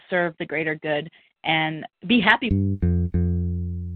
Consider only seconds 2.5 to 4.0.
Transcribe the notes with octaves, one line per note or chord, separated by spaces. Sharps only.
G2
F2
F2